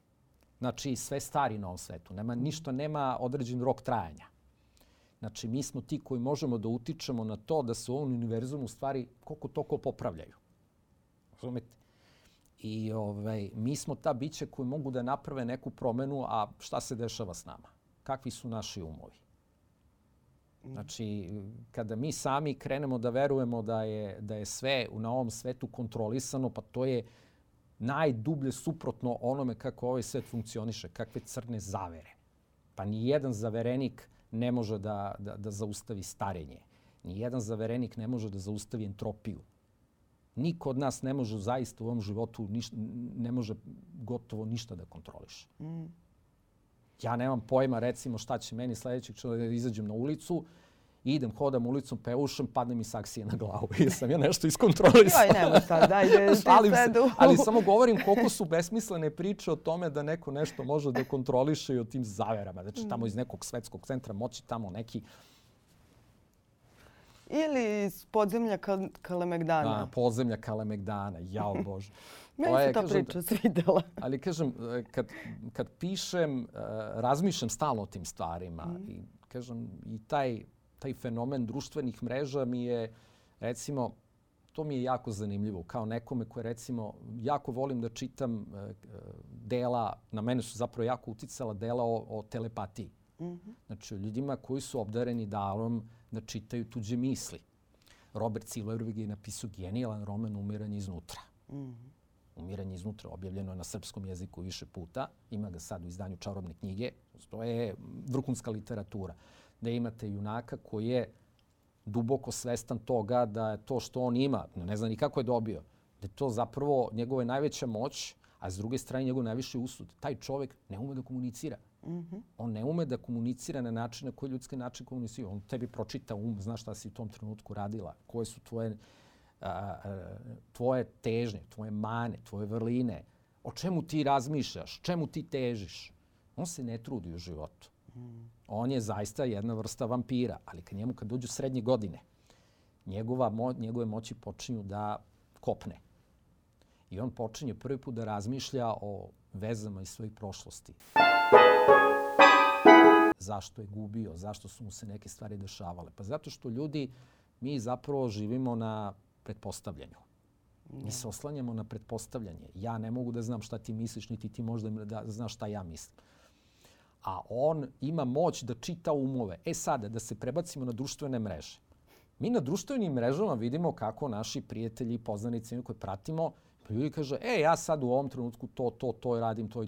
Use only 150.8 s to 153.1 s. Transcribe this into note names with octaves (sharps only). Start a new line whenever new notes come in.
F5 A5
G#4 B4 D#5 A5
G#4 C#5
C#5 G5 A5 B5 D6 D#6
E4 G#4 F#5 G5 B5
G#4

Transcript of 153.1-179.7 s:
Zašto je gubio, zašto su mu se neke stvari dešavale. Pa zato što ljudi, mi zapravo živimo na pretpostavljanju. Mi se oslanjamo na pretpostavljanje. Ja ne mogu da znam šta ti misliš, niti ti možda da znaš šta ja mislim. A on ima moć da čita umove. E sada, da se prebacimo na društvene mreže. Mi na društvenim mrežama vidimo kako naši prijatelji i poznanici koji pratimo, pa ljudi kaže, e, ja sad u ovom trenutku to, to, to radim, to i